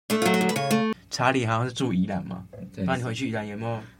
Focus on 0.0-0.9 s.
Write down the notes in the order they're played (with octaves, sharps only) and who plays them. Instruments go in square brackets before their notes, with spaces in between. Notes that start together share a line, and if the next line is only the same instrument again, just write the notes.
[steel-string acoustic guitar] A3 D4
F4
F#3
F#4
D2
B4
C#3 C#5
A3